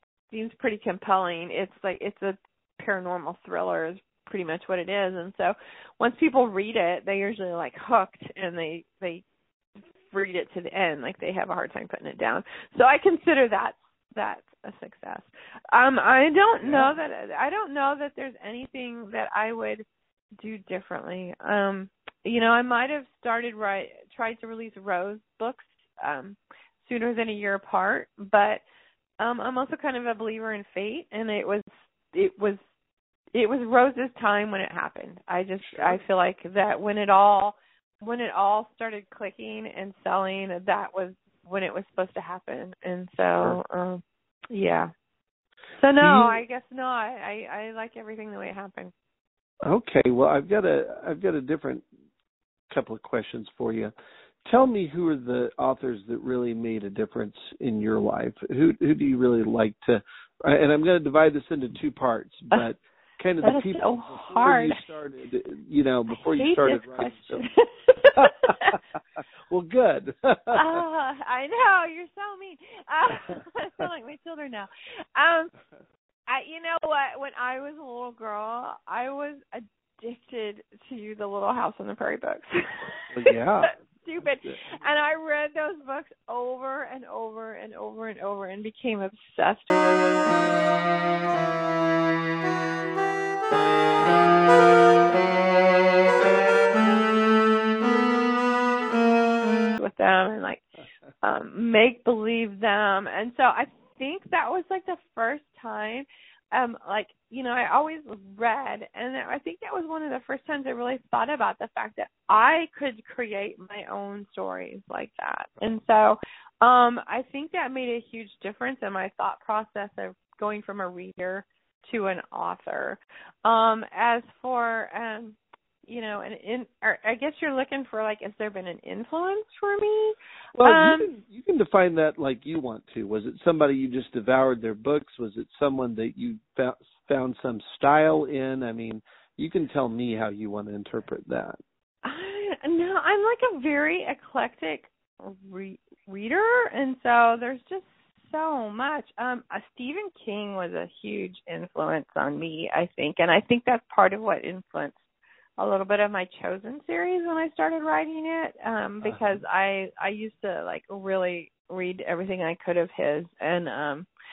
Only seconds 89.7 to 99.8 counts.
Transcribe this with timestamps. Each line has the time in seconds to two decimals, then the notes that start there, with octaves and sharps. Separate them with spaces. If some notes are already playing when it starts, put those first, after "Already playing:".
Already playing: F#3 D#4
90.27 F3
91.26 F4
91.34 E3 E4
92.43 F#4
92.96 G4
93.42 A4
93.50 D#3 G#4
94.05 F3
94.48 B4
94.58 A#4
95.12 F#3
96.07 B4
96.20 G3 A#4
96.46 A#4
96.74 A3 A4
96.86 G#4
96.98 A4
97.82 B3 A#4
97.94 A4
98.08 A#4
98.36 B4
98.81 A4
98.90 A#3 A#4
99.44 A3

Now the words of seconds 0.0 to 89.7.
seems pretty compelling. It's like it's a paranormal thriller is pretty much what it is. And so once people read it, they usually like hooked and they they read it to the end. Like they have a hard time putting it down. So I consider that that a success. Um I don't know that I don't know that there's anything that I would do differently. Um you know, I might have started right tried to release Rose books um sooner than a year apart, but um I'm also kind of a believer in fate and it was it was it was Rose's time when it happened. I just I feel like that when it all when it all started clicking and selling that was when it was supposed to happen. And so um yeah. So no, you- I guess no. I, I I like everything the way it happened. Okay, well, I've got a I've got a different couple of questions for you. Tell me who are the authors that really made a difference in your life? Who who do you really like to? And I'm going to divide this into two parts, but kind of That the people so hard. you started, you know, before you started writing. question. well, good. uh, I know you're so mean. Uh, I sound like my children now. Um, I, you know what? When I was a little girl, I was addicted to the Little House on the Prairie books. Well, yeah. stupid. And I read those books over and over and over and over and became obsessed